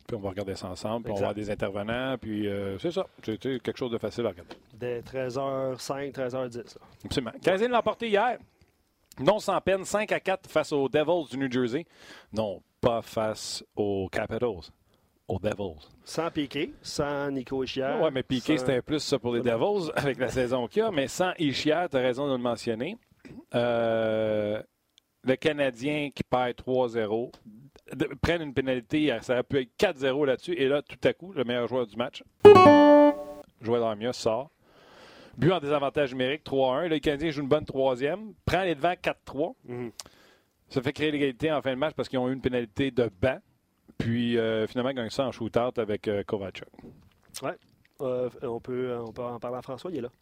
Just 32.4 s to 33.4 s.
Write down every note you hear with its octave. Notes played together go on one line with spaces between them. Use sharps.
G#4
F#4
D4